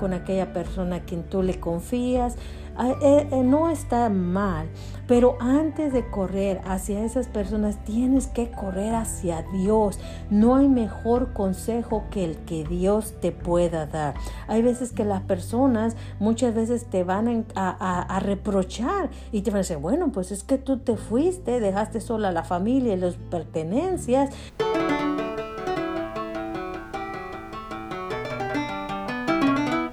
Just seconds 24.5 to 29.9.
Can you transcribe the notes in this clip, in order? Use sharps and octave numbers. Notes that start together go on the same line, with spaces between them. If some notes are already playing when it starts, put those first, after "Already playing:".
F#3 A4
E4
F#3
D4
F#3
A3
A3
F#3
F#4
F#3 E4
A2
A3
A2
F#3
A2
A2 G4
F#3
A2
A3
A2
F#3
B2 A4
D5
B2
G4
B2 D4
G3
G3
B3
G3 E4
C#4
B2
D4
B3 E4